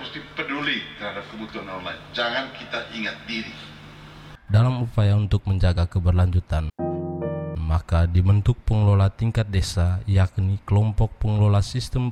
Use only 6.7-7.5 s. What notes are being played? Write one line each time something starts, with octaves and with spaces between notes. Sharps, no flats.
F2 D#3 D#5 G5
F2 D#3 A#4 D5